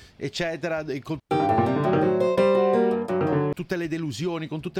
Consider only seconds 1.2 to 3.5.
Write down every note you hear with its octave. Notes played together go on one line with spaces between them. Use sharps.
D#3 G4
G2
A2 G4
A#2
C3 G3
D3
A2 F#3
D#3
F#3 C5
C5
G3 C5
F#4
A#3
G2
G2 F#3
D#3
F#3
D3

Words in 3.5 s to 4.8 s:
tutte le delusioni, con tutte